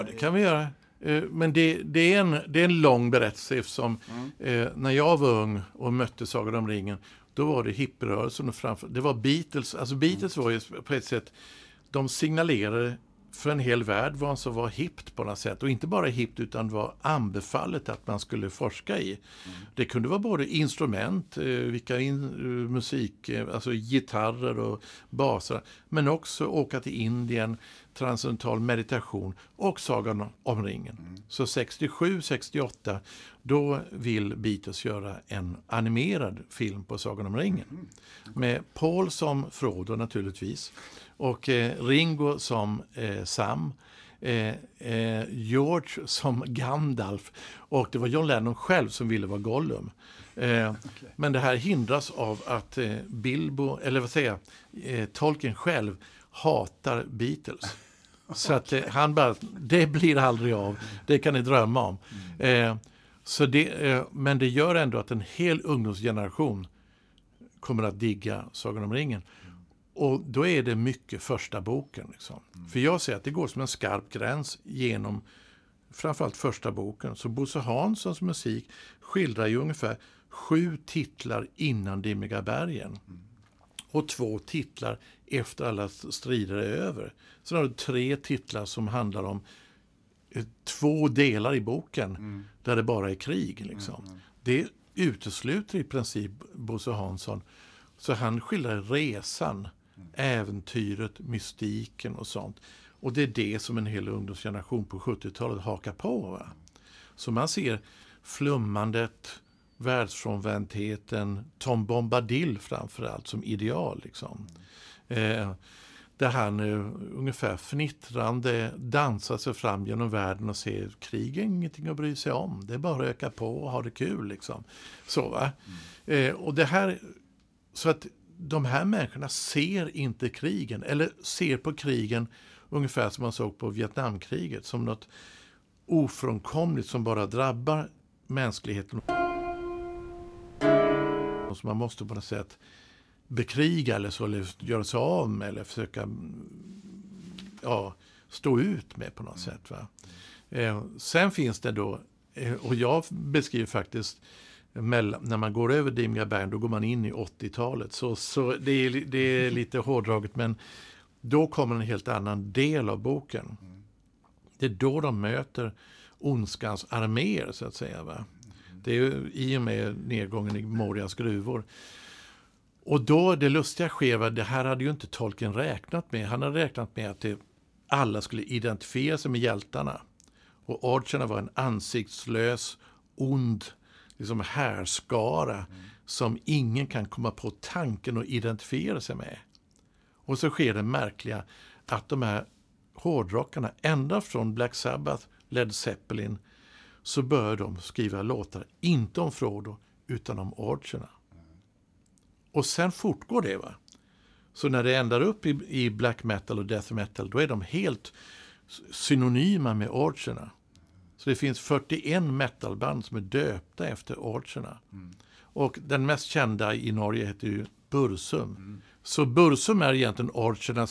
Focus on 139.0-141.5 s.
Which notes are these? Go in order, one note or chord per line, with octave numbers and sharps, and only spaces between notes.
F4
D3 G#3 E4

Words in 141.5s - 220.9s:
och som man måste på något sätt bekriga eller så, eller göra sig av med eller försöka mm, ja, stå ut med på något sätt. Va? Eh, sen finns det då, eh, och jag beskriver faktiskt mellan, när man går över Dimmiga bergen, då går man in i 80-talet. Så, så det, är, det är lite hårdraget, men då kommer en helt annan del av boken. Det är då de möter ondskans arméer, så att säga. Va? Det är ju i och med nedgången i Morias gruvor. Och då, det lustiga sker, det här hade ju inte Tolkien räknat med. Han hade räknat med att det, alla skulle identifiera sig med hjältarna. Och Archerna var en ansiktslös, ond liksom härskara mm. som ingen kan komma på tanken att identifiera sig med. Och så sker det märkliga att de här hårdrockarna, ända från Black Sabbath, Led Zeppelin, så börjar de skriva låtar, inte om Frodo, utan om orcherna. Och sen fortgår det. va. Så när det ändar upp i, i black metal och death metal, då är de helt synonyma med orcherna. Så det finns 41 metalband som är döpta efter orcherna. Mm. Och den mest kända i Norge heter ju Bursum. Mm. Så Bursum är egentligen orchernas